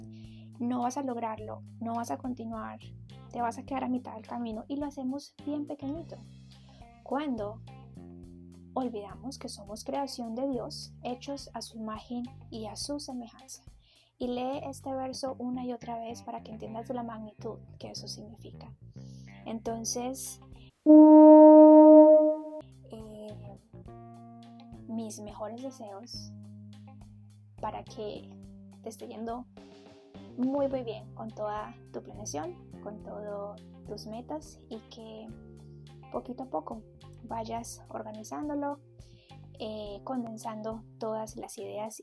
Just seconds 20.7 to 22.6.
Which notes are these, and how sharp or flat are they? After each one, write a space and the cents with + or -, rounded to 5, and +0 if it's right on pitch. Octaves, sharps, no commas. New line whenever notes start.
D#4 -20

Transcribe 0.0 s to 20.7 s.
no vas a lograrlo, no vas a continuar, te vas a quedar a mitad del camino y lo hacemos bien pequeñito. Cuando olvidamos que somos creación de Dios, hechos a su imagen y a su semejanza. Y lee este verso una y otra vez para que entiendas la magnitud que eso significa. Entonces,